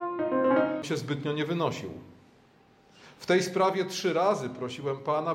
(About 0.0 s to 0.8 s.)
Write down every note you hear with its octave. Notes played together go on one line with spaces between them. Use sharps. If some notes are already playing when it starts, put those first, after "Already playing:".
Already playing: F4
D#4
C4
C4
C#4
D#4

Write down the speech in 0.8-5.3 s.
się zbytnio nie wynosił. W tej sprawie trzy razy prosiłem Pana,